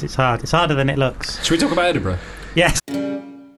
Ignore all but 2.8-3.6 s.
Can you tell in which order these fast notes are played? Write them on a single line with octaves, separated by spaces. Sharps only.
C#3 A#2 G3